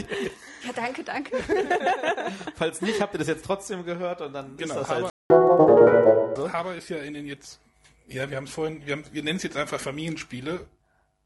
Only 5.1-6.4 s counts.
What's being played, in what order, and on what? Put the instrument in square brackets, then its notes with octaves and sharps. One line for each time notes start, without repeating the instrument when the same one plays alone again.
[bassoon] E3 [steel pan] F#4
[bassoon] F3
D#3
[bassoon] A#2 [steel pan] G#4
[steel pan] A#4
[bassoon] A#2
[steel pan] B4
[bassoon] A#2
A2